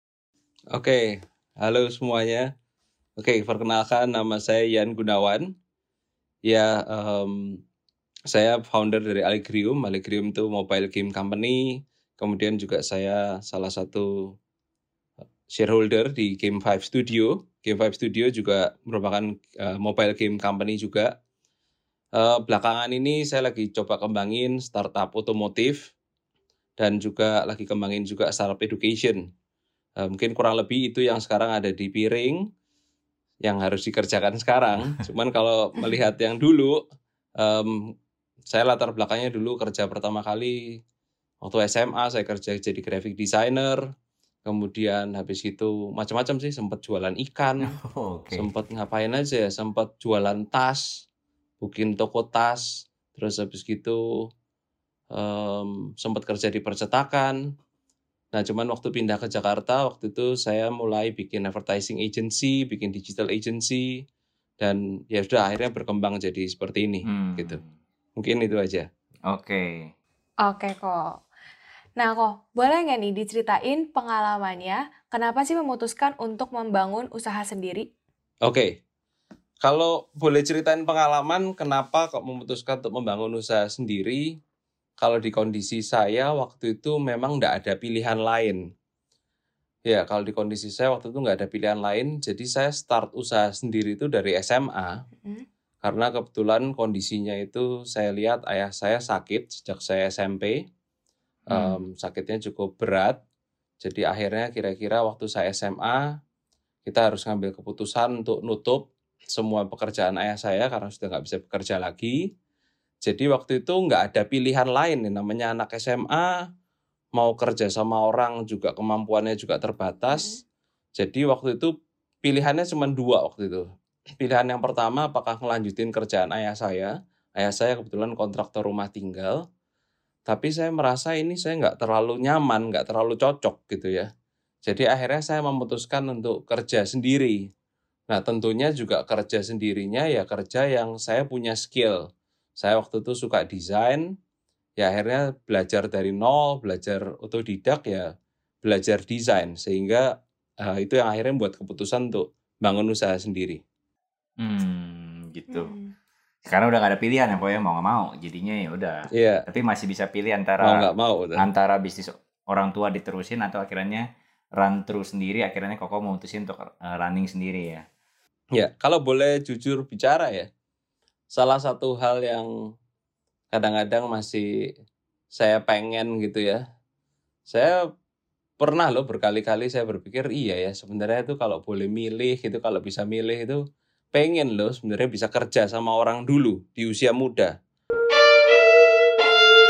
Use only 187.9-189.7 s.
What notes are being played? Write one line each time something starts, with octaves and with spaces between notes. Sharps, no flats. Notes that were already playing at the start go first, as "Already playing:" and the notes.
Already playing: A#4
D5
E5
A4 F5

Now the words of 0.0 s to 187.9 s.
Oke, halo semuanya. Oke, perkenalkan nama saya Yan Gunawan. Ya, em, saya founder dari Allegrium. Allegrium itu mobile game company. Kemudian juga saya salah satu shareholder di Game 5 Studio. Game 5 Studio juga merupakan eh, mobile game company juga. Eh, belakangan ini saya lagi coba kembangin startup otomotif dan juga lagi kembangin juga startup education. Eh, mungkin kurang lebih itu yang sekarang ada di piring yang harus dikerjakan sekarang. Cuman kalau melihat yang dulu, em, saya latar belakangnya dulu kerja pertama kali waktu SMA saya kerja jadi graphic designer. Kemudian habis itu macam-macam sih sempat jualan ikan, Oke sempat ngapain aja sempat jualan tas, bikin toko tas, terus habis gitu em, sempat kerja di percetakan. Nah, cuman waktu pindah ke Jakarta, waktu itu saya mulai bikin advertising agency, bikin digital agency, dan ya sudah akhirnya berkembang jadi seperti ini, Hmm. gitu. Mungkin itu aja. Oke Oke kok. Nah kok, boleh nggak nih diceritain pengalamannya, kenapa sih memutuskan untuk membangun usaha sendiri? Oke, kalau boleh ceritain pengalaman, kenapa kok memutuskan untuk membangun usaha sendiri? Kalau di kondisi saya waktu itu memang nggak ada pilihan lain. Ya, kalau di kondisi saya waktu itu nggak ada pilihan lain, jadi saya start usaha sendiri itu dari SMA. Hmm. Karena kebetulan kondisinya itu saya lihat ayah saya sakit sejak saya SMP. Hmm. Em, sakitnya cukup berat. Jadi akhirnya kira-kira waktu saya SMA, kita harus ngambil keputusan untuk nutup semua pekerjaan ayah saya karena sudah nggak bisa bekerja lagi. Jadi waktu itu nggak ada pilihan lain, nih, namanya anak SMA, mau kerja sama orang juga kemampuannya juga terbatas. Jadi waktu itu pilihannya cuma dua waktu itu. Pilihan yang pertama apakah ngelanjutin kerjaan ayah saya. Ayah saya kebetulan kontraktor rumah tinggal. Tapi saya merasa ini saya nggak terlalu nyaman, nggak terlalu cocok gitu ya. Jadi akhirnya saya memutuskan untuk kerja sendiri. Nah tentunya juga kerja sendirinya ya kerja yang saya punya skill. Saya waktu itu suka desain, ya akhirnya belajar dari nol, belajar otodidak ya belajar desain. Sehingga eh, itu yang akhirnya membuat keputusan untuk bangun usaha sendiri. Hmm, gitu Hmm. Sekarang udah gak ada pilihan ya pokoknya mau gak mau Jadinya ya udah Iya, Tapi masih bisa pilih mau antara mau. tuh. antara bisnis orang tua diterusin atau akhirnya run terus sendiri akhirnya koko memutusin untuk uh, running sendiri ya Ya, kalau boleh jujur bicara ya, salah satu hal yang kadang-kadang masih saya pengen gitu ya. Saya pernah loh berkali-kali saya berpikir iya ya sebenarnya itu kalau boleh milih gitu kalau bisa milih itu pengen loh sebenarnya bisa kerja sama orang dulu di usia muda.